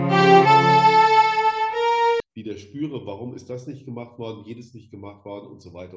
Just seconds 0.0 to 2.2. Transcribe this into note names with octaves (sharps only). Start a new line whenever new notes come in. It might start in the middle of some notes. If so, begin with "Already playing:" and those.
Already playing: C#3 F3
G4
A4
A#4